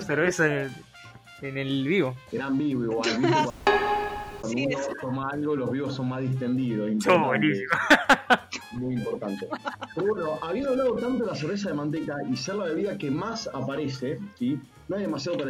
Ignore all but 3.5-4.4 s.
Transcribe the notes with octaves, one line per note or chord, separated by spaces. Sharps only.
G#4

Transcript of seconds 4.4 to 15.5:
Así uno es. toma algo, los vivos son más distendidos. Estuvo importante. buenísimo. Muy importante. Pero bueno, habiendo hablado tanto de la cerveza de manteca y ser la bebida que más aparece, ¿sí? no hay demasiado para